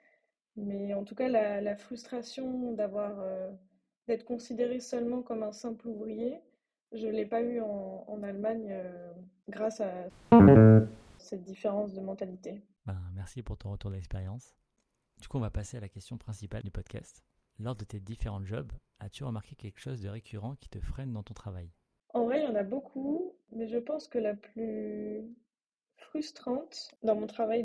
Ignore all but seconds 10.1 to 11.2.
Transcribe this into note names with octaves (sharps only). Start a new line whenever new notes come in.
A#3
G2
C#3
A2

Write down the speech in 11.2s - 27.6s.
cette différence de mentalité. Ben, merci pour ton retour d'expérience. Du coup, on va passer à la question principale du podcast. Lors de tes différents jobs, as-tu remarqué quelque chose de récurrent qui te freine dans ton travail? En vrai, il y en a beaucoup, mais je pense que la plus frustrante dans mon travail